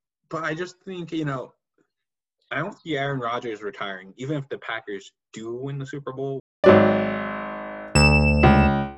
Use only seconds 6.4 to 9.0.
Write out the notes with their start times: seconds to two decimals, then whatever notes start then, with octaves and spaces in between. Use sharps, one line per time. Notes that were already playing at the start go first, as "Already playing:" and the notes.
6.64 G#1 F#3 D5
7.95 D2 E7
8.43 C#2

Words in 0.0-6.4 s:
but I just think you know, I don't see Aaron Rodgers retiring, even if the Packers do win the Super Bowl,